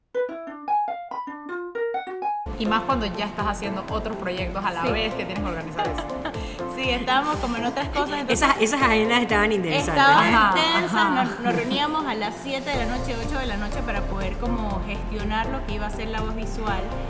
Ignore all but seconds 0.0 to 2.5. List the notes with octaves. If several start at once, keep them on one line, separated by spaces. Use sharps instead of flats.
B4
E4
D4
G#5
F5
B5
D4
F4
A#4
F#5
F#4
G#5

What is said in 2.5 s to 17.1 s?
Y más cuando ya estás haciendo otros proyectos a la vez que tienes que organizar eso. sí, estábamos como en otras cosas. esas, esas agendas estaban interesantes. Estaban intensas, nos, reuníamos a las 7 de la noche, 8 de la noche para poder como gestionar lo que iba a ser la voz visual.